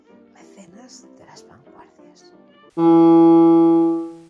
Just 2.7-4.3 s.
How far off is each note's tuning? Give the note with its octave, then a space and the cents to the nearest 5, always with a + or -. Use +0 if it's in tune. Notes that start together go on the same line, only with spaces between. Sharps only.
E3 +10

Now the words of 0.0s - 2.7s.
mecenas de las vanguardias.